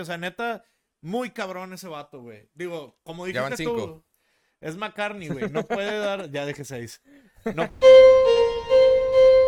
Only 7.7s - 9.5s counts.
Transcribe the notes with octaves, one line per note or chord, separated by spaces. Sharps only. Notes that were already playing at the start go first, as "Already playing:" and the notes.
C5
A#4
C5
C5